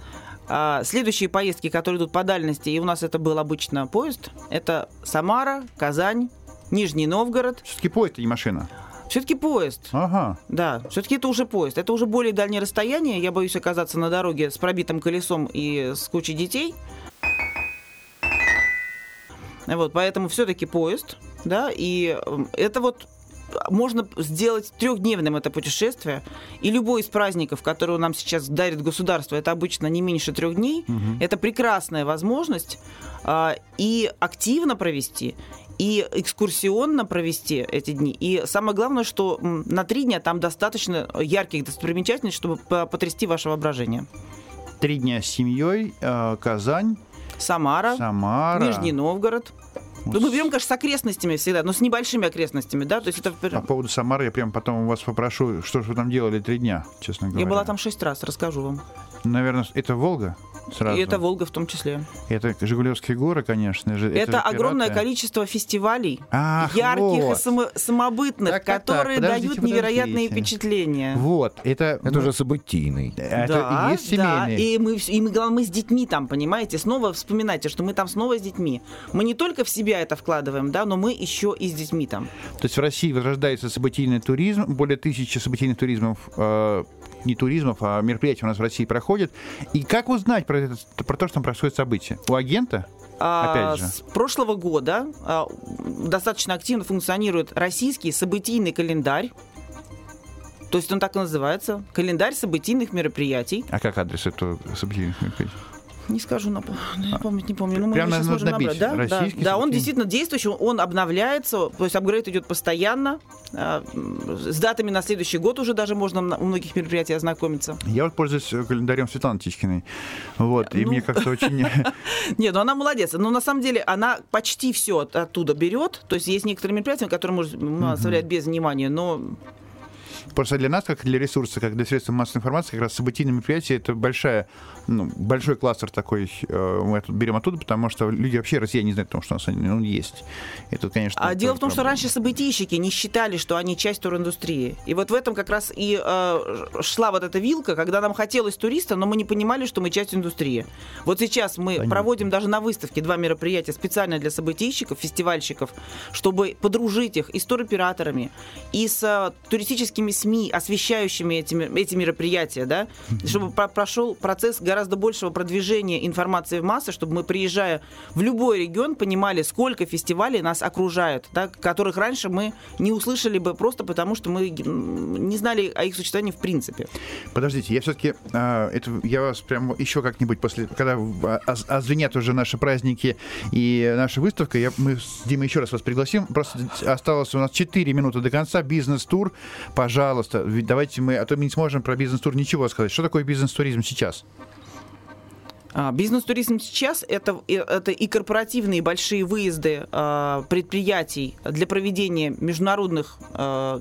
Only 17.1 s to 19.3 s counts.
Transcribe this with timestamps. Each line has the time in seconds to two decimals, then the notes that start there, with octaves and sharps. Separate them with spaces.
17.23 D#7
17.39 C#7
17.56 D#7
18.23 E7
18.31 D#7
18.40 B6
18.47 A#6
18.56 B6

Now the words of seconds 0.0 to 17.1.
А следующие поездки, которые идут по дальности, и у нас это был обычно поезд, это Самара, Казань, Нижний Новгород. Все-таки поезд, а не машина. Все-таки поезд. Ага. Да, все-таки это уже поезд. Это уже более дальнее расстояние. Я боюсь оказаться на дороге с пробитым колесом и с кучей детей.